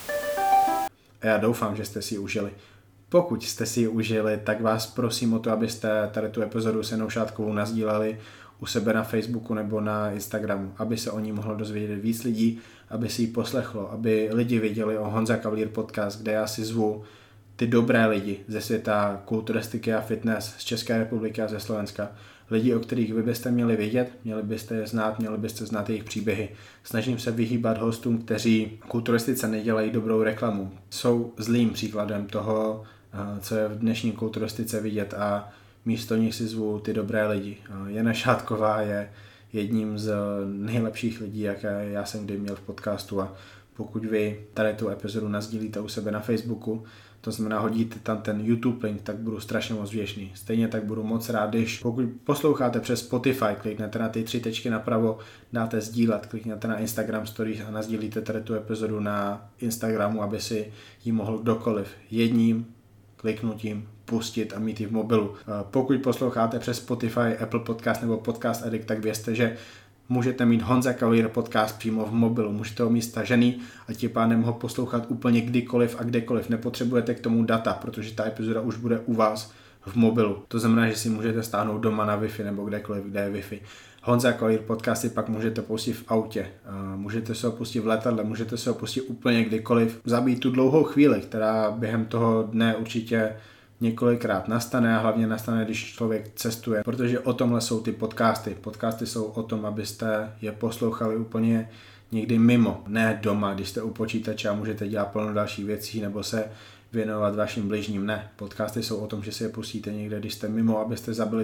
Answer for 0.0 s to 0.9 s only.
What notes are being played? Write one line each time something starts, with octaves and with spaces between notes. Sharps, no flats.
D5
D5
G4
G5
E4